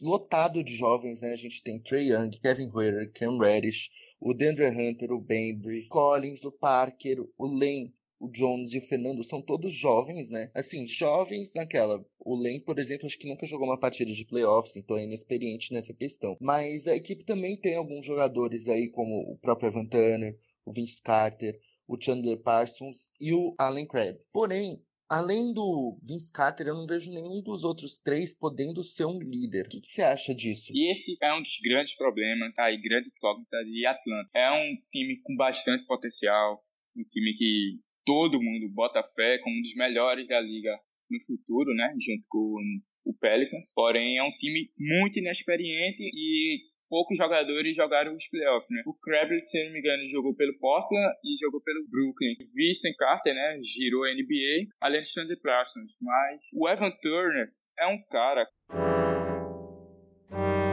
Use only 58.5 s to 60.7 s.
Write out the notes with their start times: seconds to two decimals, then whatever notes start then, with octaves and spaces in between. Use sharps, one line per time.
58.72 F2 C#3 E3 G3
60.32 F#2 D#3 G3